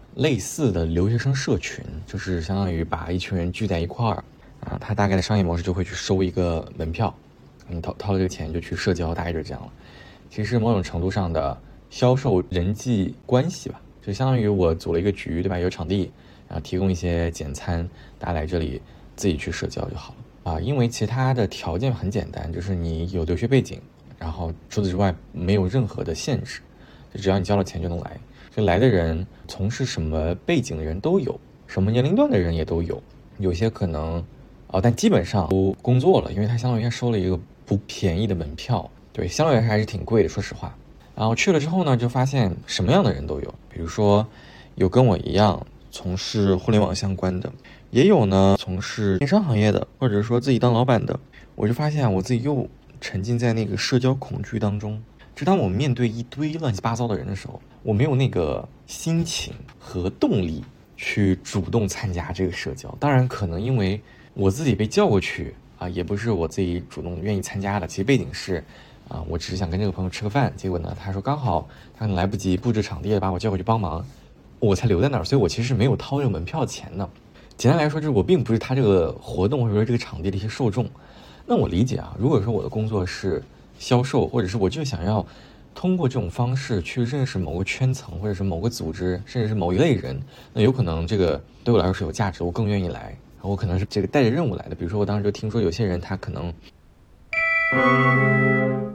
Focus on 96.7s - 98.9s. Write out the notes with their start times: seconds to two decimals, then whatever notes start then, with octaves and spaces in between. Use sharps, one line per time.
97.33 E5 D7
97.72 C3 B3 C#6
98.14 G#3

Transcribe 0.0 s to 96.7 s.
类似的留学生社群，就是相当于把一群人聚在一块儿啊。他大概的商业模式就会去收一个门票，你掏掏了这个钱就去社交，大概就是这样了。其实某种程度上的销售人际关系吧，就相当于我组了一个局，对吧？有场地，然后提供一些简餐，大家来这里自己去社交就好了啊。因为其他的条件很简单，就是你有留学背景，然后除此之外没有任何的限制，就只要你交了钱就能来。就来的人从事什么背景的人都有，什么年龄段的人也都有，有些可能哦，但基本上都工作了，因为他相当于收了一个不便宜的门票。对，相对来说还是挺贵的，说实话。然后去了之后呢，就发现什么样的人都有，比如说有跟我一样从事互联网相关的，也有呢从事电商行业的，或者说自己当老板的。我就发现我自己又沉浸在那个社交恐惧当中。就当我面对一堆乱七八糟的人的时候，我没有那个心情和动力去主动参加这个社交。当然，可能因为我自己被叫过去啊，也不是我自己主动愿意参加的。其实背景是。啊，我只是想跟这个朋友吃个饭，结果呢，他说刚好他可能来不及布置场地，把我叫过去帮忙，我才留在那儿，所以我其实是没有掏这个门票钱的。简单来说，就是我并不是他这个活动或者说这个场地的一些受众。那我理解啊，如果说我的工作是销售，或者是我就想要通过这种方式去认识某个圈层，或者是某个组织，甚至是某一类人，那有可能这个对我来说是有价值，我更愿意来。我可能是这个带着任务来的，比如说我当时就听说有些人他可能